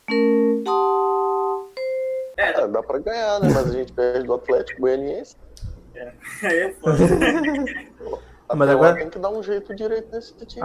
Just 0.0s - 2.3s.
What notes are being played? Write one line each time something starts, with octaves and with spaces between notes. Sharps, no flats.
A3 C#4 A#4
G4 F#5 A5 C6 D#6
C5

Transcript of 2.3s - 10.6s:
É, É, dá pra ganhar, né? Mas a gente perde do Atlético Goianiense. aí é foda. Mas agora- tem que dar um jeito direito nesse time.